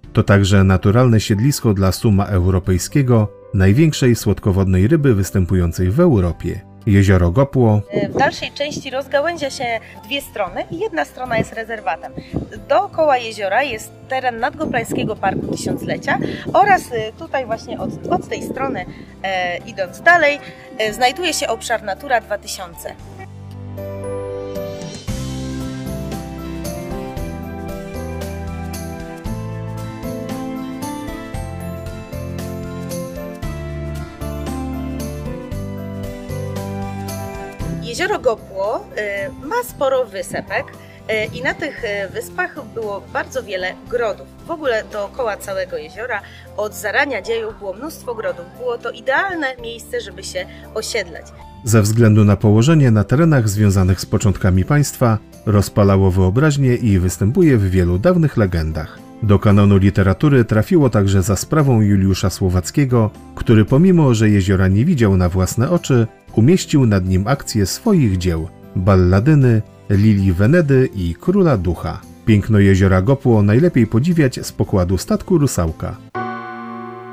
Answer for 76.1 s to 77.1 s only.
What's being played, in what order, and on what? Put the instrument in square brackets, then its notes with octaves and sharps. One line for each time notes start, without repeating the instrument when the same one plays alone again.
[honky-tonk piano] A#2 [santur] F#4 D6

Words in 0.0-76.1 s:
To także naturalne siedlisko dla suma europejskiego, największej słodkowodnej ryby występującej w Europie. Jezioro Gopło. W dalszej części rozgałęzia się dwie strony i jedna strona jest rezerwatem. Dookoła jeziora jest teren Nadgoplańskiego Parku Tysiąclecia oraz y, tutaj właśnie od, od tej strony e, idąc dalej e, znajduje się obszar Natura 2000. Jezioro Gopło y, ma sporo wysepek y, i na tych y, wyspach było bardzo wiele grodów. W ogóle dookoła całego jeziora od zarania dziejów było mnóstwo grodów. Było to idealne miejsce, żeby się osiedlać. Ze względu na położenie na terenach związanych z początkami państwa, rozpalało wyobraźnię i występuje w wielu dawnych legendach. Do kanonu literatury trafiło także za sprawą Juliusza Słowackiego, który pomimo, że jeziora nie widział na własne oczy, umieścił nad nim akcje swoich dzieł Balladyny, Lili Wenedy i Króla Ducha. Piękno jeziora Gopło najlepiej podziwiać z pokładu statku Rusałka,